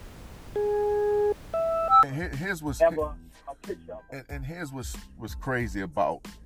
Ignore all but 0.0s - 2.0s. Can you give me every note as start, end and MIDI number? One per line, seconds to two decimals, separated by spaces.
0.56 1.32 68
1.54 1.88 76
1.89 2.00 79
1.89 2.00 88